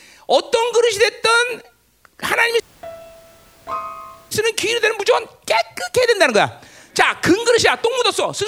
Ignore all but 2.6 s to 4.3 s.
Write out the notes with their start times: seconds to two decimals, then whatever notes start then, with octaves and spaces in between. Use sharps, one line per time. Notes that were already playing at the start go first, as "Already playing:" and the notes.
2.83 E5
3.67 E5 C6 C#6 D#6